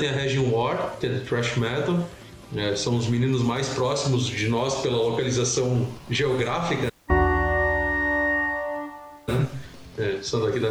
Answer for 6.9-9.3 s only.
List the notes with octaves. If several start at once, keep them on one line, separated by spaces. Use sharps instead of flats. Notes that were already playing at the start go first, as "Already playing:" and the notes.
B1 E2 D4 F#4 A#5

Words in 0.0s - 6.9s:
tem a Region War, que é de thrash metal. É, são os meninos mais próximos de nós pela localização geográfica,